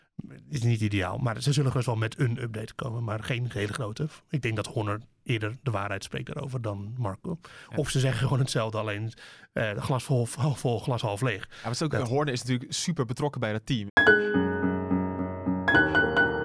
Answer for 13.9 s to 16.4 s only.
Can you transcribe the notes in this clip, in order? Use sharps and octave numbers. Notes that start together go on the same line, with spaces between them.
G#6
G#3 F#6
F#2
F#2
F#2
F#2
F#2
G#6
D#2 F#6
F#6
A#3
F#6